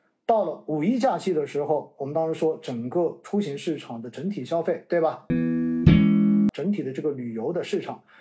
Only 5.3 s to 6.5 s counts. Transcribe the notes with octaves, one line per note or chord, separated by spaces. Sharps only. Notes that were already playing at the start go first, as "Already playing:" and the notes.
Already playing: E3 B3
E3 G#3 C#4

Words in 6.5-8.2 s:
整体的这个旅游的市场